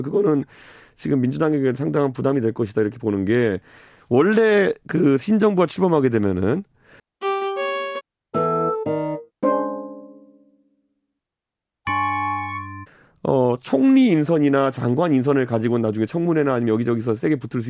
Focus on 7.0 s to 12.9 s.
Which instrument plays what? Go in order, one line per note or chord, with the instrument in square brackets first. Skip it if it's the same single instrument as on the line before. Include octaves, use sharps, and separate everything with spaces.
[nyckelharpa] G4
C#5
[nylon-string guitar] E2 E3 [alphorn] A4 [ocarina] E6
[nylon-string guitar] D#3 [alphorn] A#4 [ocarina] D5
[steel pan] G#3 C#4 D4 C5
[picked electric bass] G2 D4 [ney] G#5 [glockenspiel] C6 A6 D7 [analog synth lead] C#6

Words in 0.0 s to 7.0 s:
그거는 지금 민주당에게 상당한 부담이 될 것이다 이렇게 보는 게 원래 그 신정부가 출범하게 되면은